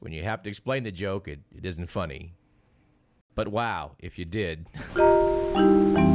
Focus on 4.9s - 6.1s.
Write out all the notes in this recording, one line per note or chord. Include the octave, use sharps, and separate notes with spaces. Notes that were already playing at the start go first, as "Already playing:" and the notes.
F4 G4 D#5 A#5
G3 D#4 E4 G4
F2 E3 G3 C4